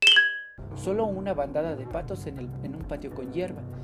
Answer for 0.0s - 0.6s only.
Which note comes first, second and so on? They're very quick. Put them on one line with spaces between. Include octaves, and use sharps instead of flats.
E7 G7 F#7 G#6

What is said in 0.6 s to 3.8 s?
solo una bandada de patos en, en un patio con hierba